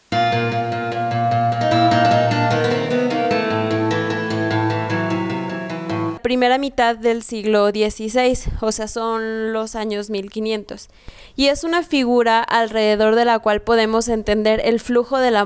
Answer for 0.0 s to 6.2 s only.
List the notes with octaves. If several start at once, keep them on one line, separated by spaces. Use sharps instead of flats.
A#2 F4
A#2
A#2
A#2
A#2
A#2
A#2
A#2
D#4
A#2 E4
A#2 D#4
D4
A#2 D#4
A#2 D4
D#3 B3
B3
C3 C4
C3 B3
D#3 A#3
E3 A3
A2
A2
E3
E3
A2
A2
E3
E3 F#3
C3
C3
E3
E3
A2